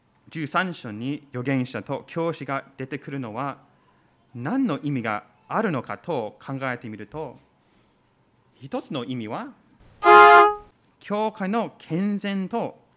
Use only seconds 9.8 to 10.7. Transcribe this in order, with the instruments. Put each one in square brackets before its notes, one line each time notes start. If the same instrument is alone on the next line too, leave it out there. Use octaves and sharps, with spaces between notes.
[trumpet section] F4 [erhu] G#4